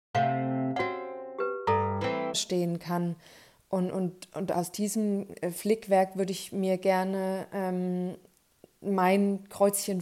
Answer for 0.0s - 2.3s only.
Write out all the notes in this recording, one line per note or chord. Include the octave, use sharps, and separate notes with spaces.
C3 A3 C4 F5 F#5
C4 C#4 F#4 F#5
G4 B4
G2 A4 A#5
E3 C4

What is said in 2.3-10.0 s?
stehen kann. Und, und, und aus diesem äh, Flickwerk würde ich mir gerne ähm, mein Kreuzchen